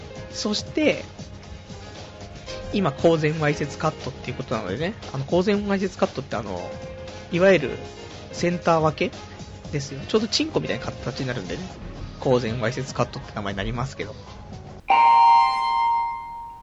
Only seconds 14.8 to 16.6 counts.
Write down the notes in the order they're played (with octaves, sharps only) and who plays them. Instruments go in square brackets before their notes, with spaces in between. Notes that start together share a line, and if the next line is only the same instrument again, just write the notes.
[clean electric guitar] G5 A#5 [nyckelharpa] C6